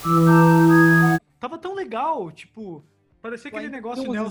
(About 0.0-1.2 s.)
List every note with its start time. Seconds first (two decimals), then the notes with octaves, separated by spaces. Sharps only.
0.05 E3 D6 E6
0.27 A5 A#5 G6
0.69 D#6 G#6
1.03 F#5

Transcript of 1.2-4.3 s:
Tava tão legal, tipo, parecia aquele negócio Nelson.